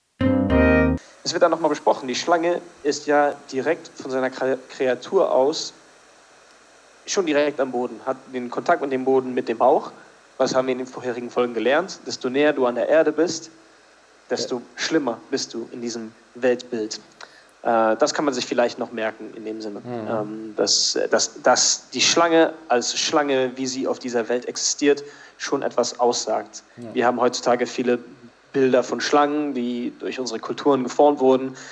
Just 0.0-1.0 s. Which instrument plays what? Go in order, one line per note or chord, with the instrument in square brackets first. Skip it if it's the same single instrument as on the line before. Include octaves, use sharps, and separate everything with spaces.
[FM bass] G2 [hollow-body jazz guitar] C4
[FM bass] D#2 [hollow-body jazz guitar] C4 [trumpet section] G4 A#4 D#5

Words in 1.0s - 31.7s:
Es wird dann nochmal besprochen. Die Schlange ist ja direkt von seiner Kreatur aus schon direkt am Boden, hat den Kontakt mit dem Boden mit dem Bauch. Was haben wir in den vorherigen Folgen gelernt? Desto näher du an der Erde bist, desto schlimmer bist du in diesem Weltbild. Äh, das kann man sich vielleicht noch merken in dem Sinne, mhm. Ähm, dass, dass, dass die Schlange als Schlange, wie sie auf dieser Welt existiert, schon etwas aussagt. Ja. Wir haben heutzutage viele Bilder von Schlangen, die durch unsere Kulturen geformt wurden,